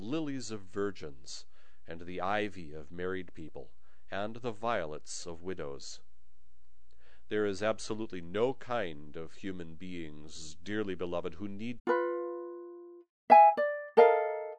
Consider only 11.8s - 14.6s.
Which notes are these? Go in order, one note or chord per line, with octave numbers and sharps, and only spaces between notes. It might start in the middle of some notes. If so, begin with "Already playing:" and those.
F4 B4
E5 G#5
D5
A4 A#4 D#5 F5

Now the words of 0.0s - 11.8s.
lilies of virgins, and the ivy of married people, and the violets of widows. There is absolutely no kind of human beings, dearly beloved, who need